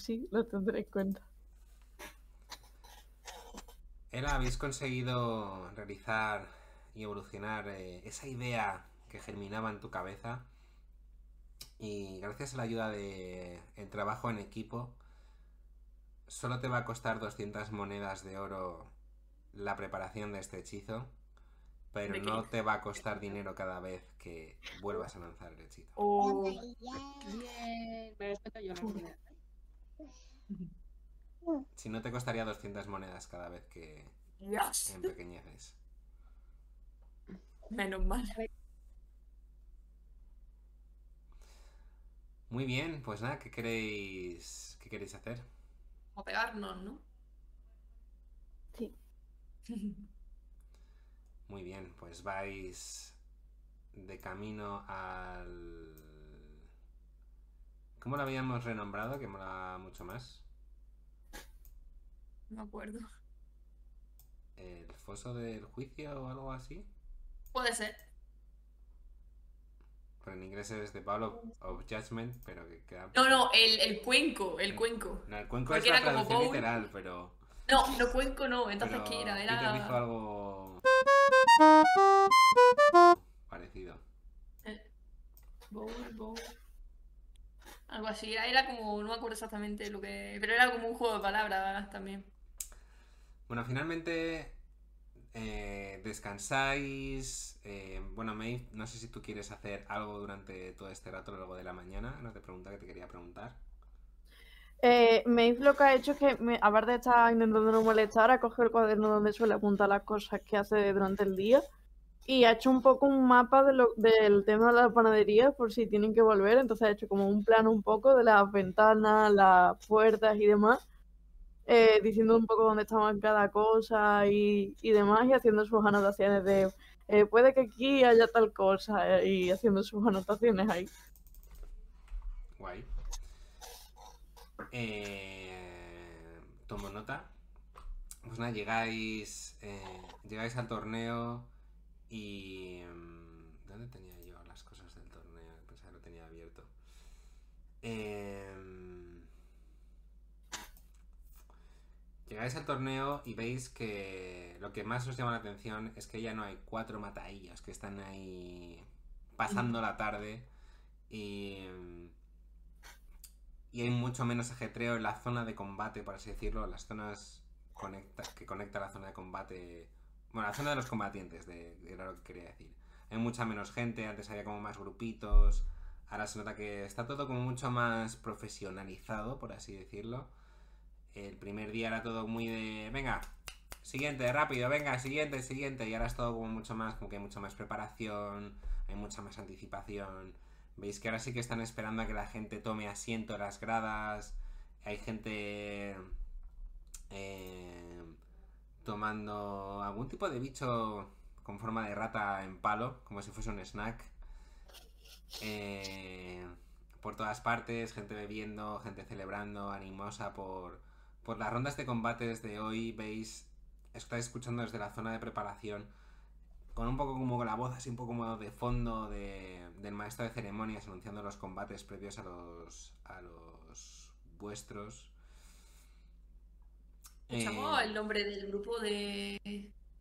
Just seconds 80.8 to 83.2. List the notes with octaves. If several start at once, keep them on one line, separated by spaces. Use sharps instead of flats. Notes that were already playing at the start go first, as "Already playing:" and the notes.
C5
C#5
C5
A#5
D#4
F#5
G4
C6
B4
D5
F4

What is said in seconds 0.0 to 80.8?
sí lo tendré en cuenta. Ela, habéis conseguido realizar y evolucionar eh, esa idea que germinaba en tu cabeza y gracias a la ayuda de el trabajo en equipo solo te va a costar 200 monedas de oro la preparación de este hechizo, pero no te va a costar dinero cada vez que vuelvas a lanzar el hechizo. O Bien, me respeto yo, no. Si no te costaría 200 monedas cada vez que Dios. empequeñeces. Menos mal. Muy bien, pues nada, ¿qué queréis, qué queréis hacer? O pegarnos, ¿no? Sí. Muy bien, pues vais de camino al... ¿Cómo lo habíamos renombrado? Que mola mucho más. No me acuerdo. ¿El foso del juicio o algo así? Puede ser. Pero en inglés es The Bowl of, Judgment, pero que queda... No, no, el, el cuenco, el cuenco. No, el cuenco Porque es la era como traducción bowl. literal, pero... No, no cuenco no. Entonces, pero ¿qué era? Peter dijo Era. algo